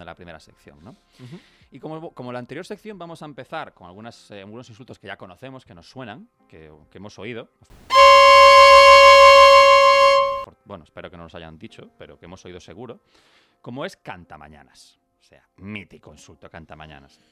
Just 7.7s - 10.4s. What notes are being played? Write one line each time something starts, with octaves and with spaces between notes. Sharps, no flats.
C#5 C6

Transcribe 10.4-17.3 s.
bueno, espero que no nos hayan dicho, pero que hemos oído seguro, como es cantamañanas. O sea, mítico insulto cantamañanas.